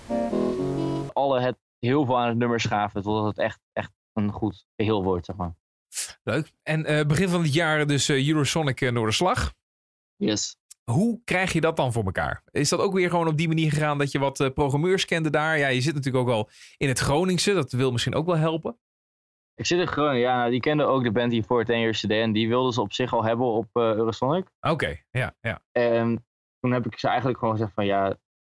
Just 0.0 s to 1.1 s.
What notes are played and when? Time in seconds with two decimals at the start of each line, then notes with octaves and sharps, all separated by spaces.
0.09 C2 A#3 D5
0.31 E2 G#3 F#4
0.58 F#2 C#3
0.75 E4